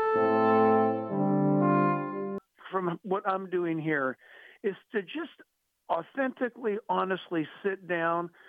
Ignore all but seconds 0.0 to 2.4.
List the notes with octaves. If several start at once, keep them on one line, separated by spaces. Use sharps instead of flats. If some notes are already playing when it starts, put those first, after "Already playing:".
Already playing: A4
A2 A3 C4
D3 G3 C4
F4
G3